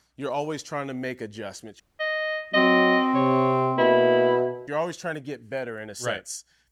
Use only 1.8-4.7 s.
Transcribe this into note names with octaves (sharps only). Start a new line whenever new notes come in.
D#5
F#3 C4 D#5
C3 C#5
B2 A#3 E4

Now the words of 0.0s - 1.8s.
you're always trying to make adjustments.